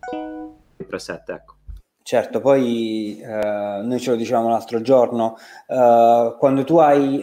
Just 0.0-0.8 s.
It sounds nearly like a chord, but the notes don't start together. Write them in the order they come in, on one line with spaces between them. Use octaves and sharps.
F#5 B4 D#4